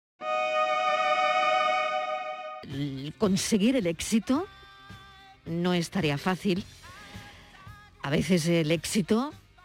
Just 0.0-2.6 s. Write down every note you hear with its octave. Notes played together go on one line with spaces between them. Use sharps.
D#5 F#5